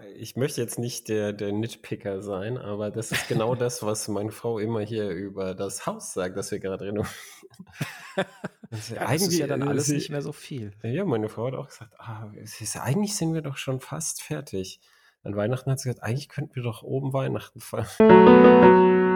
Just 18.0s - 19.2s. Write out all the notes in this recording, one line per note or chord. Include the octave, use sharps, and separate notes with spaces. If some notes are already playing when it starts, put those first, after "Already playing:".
Already playing: A3
F#3
B3
B3
F#3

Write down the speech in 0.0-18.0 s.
ich möchte jetzt nicht der, der Nitpicker sein, aber das ist genau das, was meine Frau immer hier über das Haus sagt, das wir gerade renovieren. ja, eigentlich ist ja dann alles sie, nicht mehr so viel. Ja, meine Frau hat auch gesagt, ah, ist, eigentlich sind wir doch schon fast fertig. An Weihnachten hat sie gesagt, eigentlich könnten wir doch oben Weihnachten feiern.